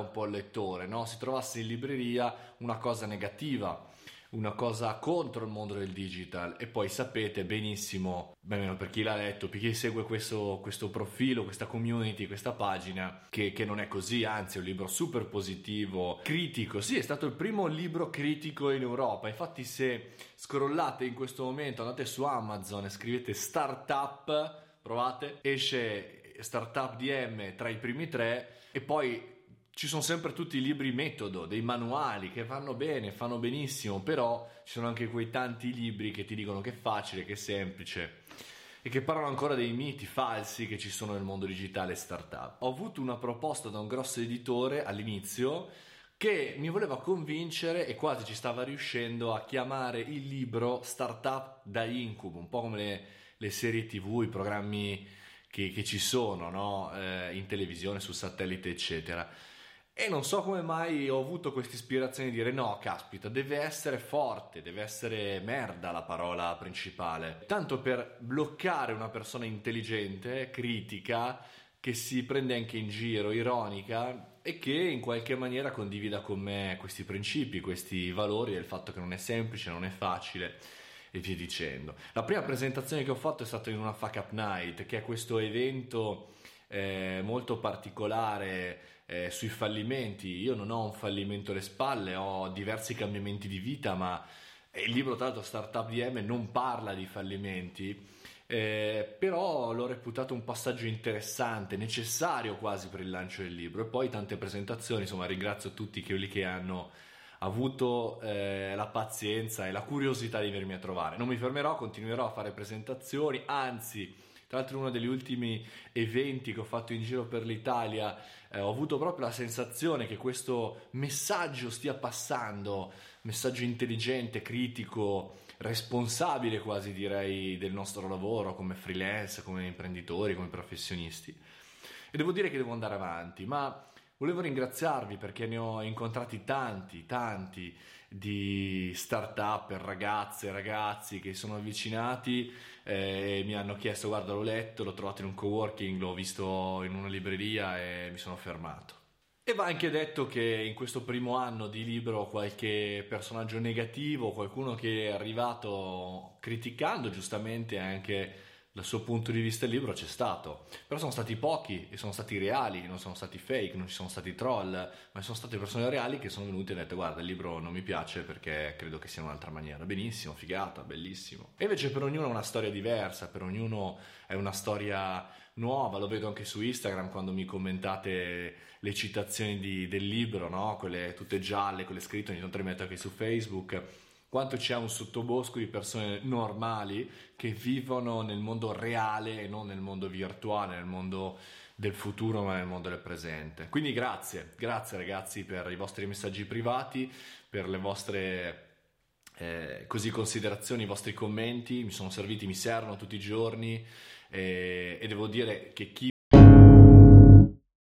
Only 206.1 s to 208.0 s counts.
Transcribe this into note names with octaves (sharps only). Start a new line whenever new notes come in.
G1 G#2 C#3